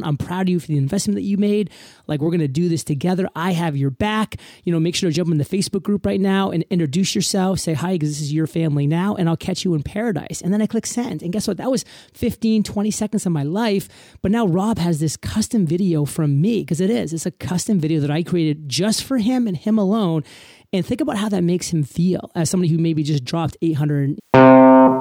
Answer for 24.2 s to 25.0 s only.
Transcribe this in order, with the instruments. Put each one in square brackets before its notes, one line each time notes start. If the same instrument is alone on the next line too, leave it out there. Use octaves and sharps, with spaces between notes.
[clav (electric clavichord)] C3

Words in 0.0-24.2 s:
I'm proud of you for the investment that you made. Like we're going to do this together. I have your back. You know, make sure to jump in the Facebook group right now and introduce yourself. Say hi because this is your family now, and I'll catch you in paradise. And then I click send, and guess what? That was 15, 20 seconds of my life life. But now Rob has this custom video from me because it is. It's a custom video that I created just for him and him alone. And think about how that makes him feel as somebody who maybe just dropped 800,